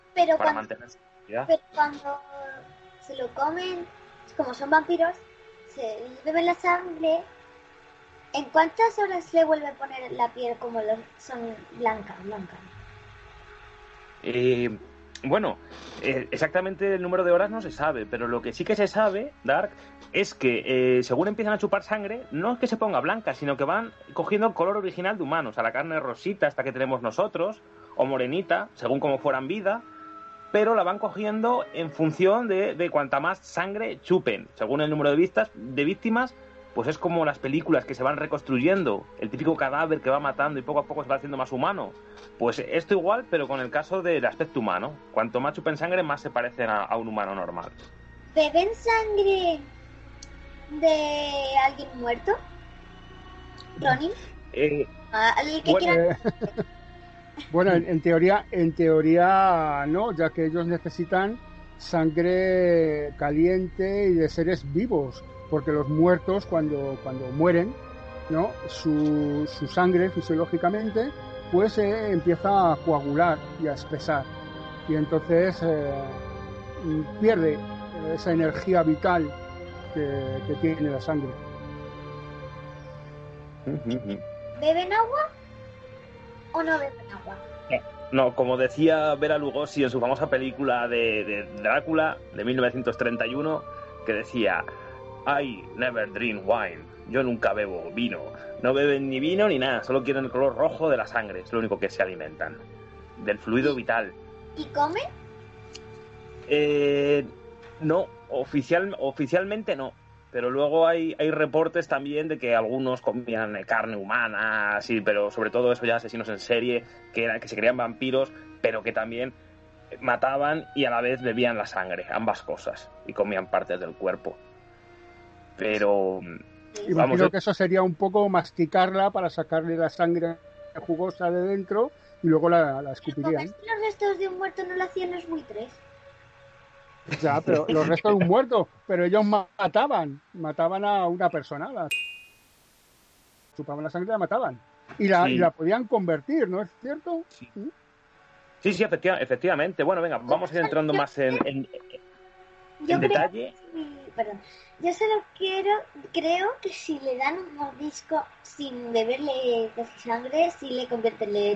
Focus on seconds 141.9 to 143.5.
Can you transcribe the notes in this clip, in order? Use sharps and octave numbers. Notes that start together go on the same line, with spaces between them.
D#7 F7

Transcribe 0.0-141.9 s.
Pero para cuando, mantenerse. ¿ya? pero cuando se lo comen, como son vampiros, se beben la sangre. ¿En cuántas horas le vuelve a poner la piel como los, son blancas, blancas? Eh, bueno, eh, exactamente el número de horas no se sabe, pero lo que sí que se sabe, Dark, es que eh, según empiezan a chupar sangre, no es que se ponga blanca, sino que van cogiendo el color original de humanos, a la carne rosita hasta que tenemos nosotros, o morenita, según como fueran vida, pero la van cogiendo en función de, de cuanta más sangre chupen, según el número de, vistas, de víctimas. Pues es como las películas que se van reconstruyendo, el típico cadáver que va matando y poco a poco se va haciendo más humano. Pues esto igual, pero con el caso del aspecto humano. Cuanto más chupen sangre, más se parecen a, a un humano normal. ¿Beben sangre de alguien muerto? ¿Ronin? Eh, ¿Alguien que Bueno, quiera? Eh, bueno, en, en teoría, en teoría no, ya que ellos necesitan sangre caliente y de seres vivos, porque los muertos cuando, cuando mueren, ¿no? Su, su sangre fisiológicamente pues eh, empieza a coagular y a espesar y entonces eh, pierde esa energía vital que, que tiene la sangre. ¿Beben agua o no beben agua? No, como decía Vera Lugosi en su famosa película de, de Drácula de 1931, que decía, I never drink wine. Yo nunca bebo vino. No beben ni vino ni nada, solo quieren el color rojo de la sangre, es lo único que se alimentan. Del fluido vital. ¿Y comen? Eh, no, oficial, oficialmente no. Pero luego hay, hay reportes también de que algunos comían eh, carne humana, sí, pero sobre todo eso ya asesinos en serie, que, eran, que se creían vampiros, pero que también mataban y a la vez bebían la sangre, ambas cosas, y comían partes del cuerpo. Pero Imagino Vamos, que eso sería un poco masticarla para sacarle la sangre jugosa de dentro y luego la, la escupirían. ¿Comerse los restos de un muerto no lo hacían los buitres? Ya, pero los restos de un muerto, pero ellos mataban, mataban a una persona, la